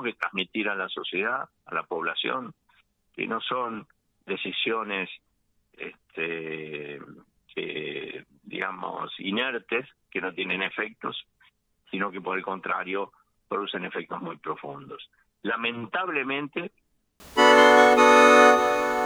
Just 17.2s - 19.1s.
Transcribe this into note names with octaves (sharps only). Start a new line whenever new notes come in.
B3 D4 F#4 A4 B5
C6
C#6
B3 D4 F#4 A4 D#6
B3 D4 F#4 A4